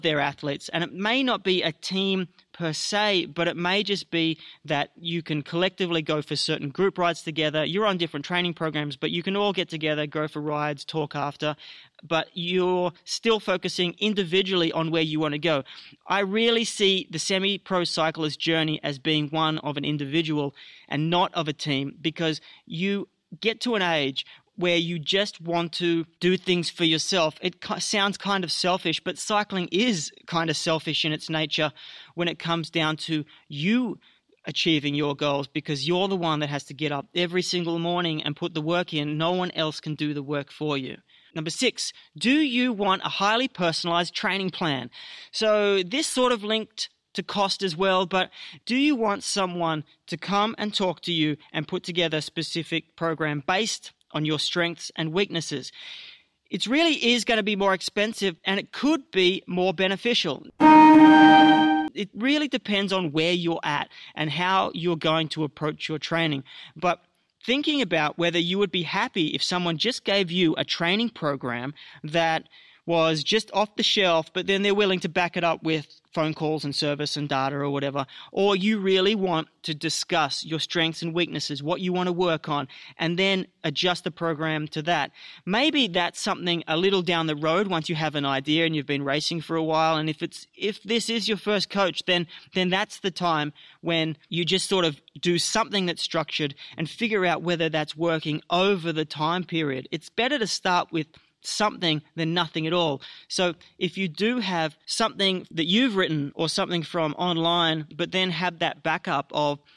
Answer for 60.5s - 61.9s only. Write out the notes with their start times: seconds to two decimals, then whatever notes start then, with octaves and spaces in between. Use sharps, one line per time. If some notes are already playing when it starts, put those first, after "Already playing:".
60.61 D#4
60.98 D#4 G5